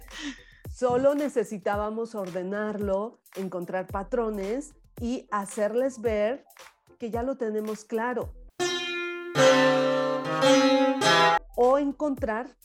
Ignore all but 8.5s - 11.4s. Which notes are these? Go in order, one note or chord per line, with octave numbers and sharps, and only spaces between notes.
F4
D3 G3 C4
D#3
C4 C#4
E3 G#3 G4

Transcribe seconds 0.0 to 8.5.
solo necesitábamos ordenarlo, encontrar patrones y hacerles ver que ya lo tenemos claro